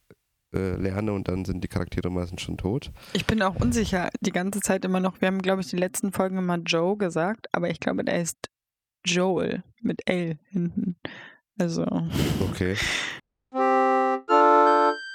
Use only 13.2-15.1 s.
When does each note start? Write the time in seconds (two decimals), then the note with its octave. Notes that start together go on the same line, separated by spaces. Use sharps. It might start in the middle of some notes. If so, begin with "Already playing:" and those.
13.54 C4 G4
14.29 D4 F4 A4 F6
14.66 G6